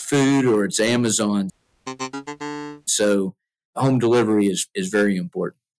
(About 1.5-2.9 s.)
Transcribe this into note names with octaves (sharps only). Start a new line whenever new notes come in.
C3
C3
C#3
D3
D3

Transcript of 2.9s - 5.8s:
So home delivery is, is very important.